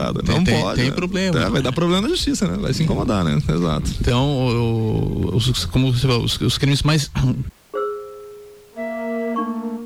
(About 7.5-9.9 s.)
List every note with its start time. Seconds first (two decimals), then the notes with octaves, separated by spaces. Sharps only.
7.74 G#4 C5 E6
8.76 A#3 E5
9.36 A3 D4 C#6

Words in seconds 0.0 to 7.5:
Exato, não tem, pode. Tem, né? problema. É, vai dar problema na justiça, né? Vai se incomodar, né? Exato. Então, o, os, como você falou, os, os crimes mais